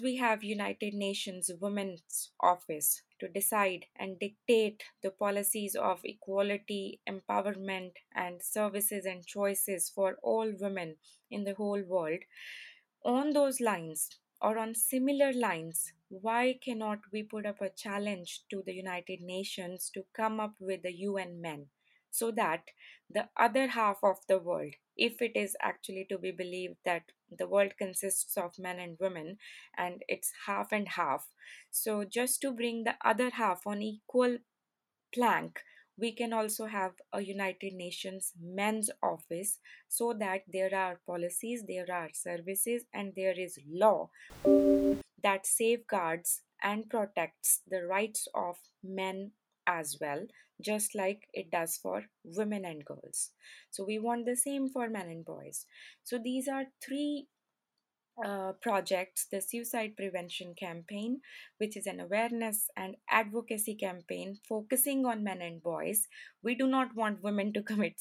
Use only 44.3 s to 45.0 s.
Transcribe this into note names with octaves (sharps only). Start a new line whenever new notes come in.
C#4 G4 D5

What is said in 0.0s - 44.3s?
we have United Nations Women's Office to decide and dictate the policies of equality, empowerment, and services and choices for all women in the whole world, on those lines or on similar lines, why cannot we put up a challenge to the United Nations to come up with the UN men? So that the other half of the world, if it is actually to be believed that the world consists of men and women and it's half and half, so just to bring the other half on equal plank, we can also have a United Nations men's office so that there are policies, there are services, and there is law